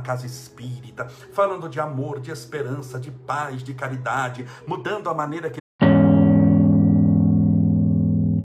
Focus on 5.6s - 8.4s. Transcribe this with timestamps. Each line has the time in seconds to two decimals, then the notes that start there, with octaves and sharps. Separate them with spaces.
5.82 E2 G#2 C#4